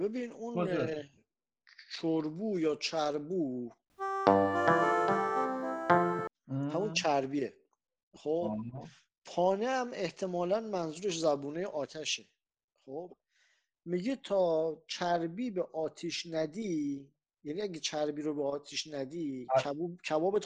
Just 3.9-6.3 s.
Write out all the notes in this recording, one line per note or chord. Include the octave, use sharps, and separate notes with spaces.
G4
G2 D5
F4
E3
A4
G3 G4
C4
E4
F3 A4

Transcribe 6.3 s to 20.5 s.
همون چربیه. خب پانه هم احتمالا منظورش زبونه آتشه. خب میگه تا چربی به آتیش ندی یعنی اگه چربی رو به آتیش ندی کباب کبابت